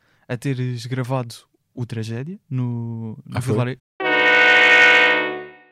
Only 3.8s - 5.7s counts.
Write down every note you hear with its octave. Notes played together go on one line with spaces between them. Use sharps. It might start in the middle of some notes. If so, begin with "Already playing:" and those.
D2 D3 D#4 F#4 B4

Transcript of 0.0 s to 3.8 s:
a teres gravado o Tragédia no, no Ah, foi? Vilarejo.